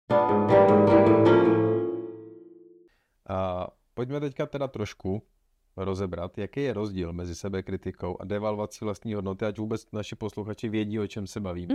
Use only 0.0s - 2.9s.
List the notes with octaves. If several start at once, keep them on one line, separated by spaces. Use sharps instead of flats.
B3 D4 F4
G#2
E3 G3 A#3
G#2
E3 G3 A#3
A2
F3 A#3 C#4
A2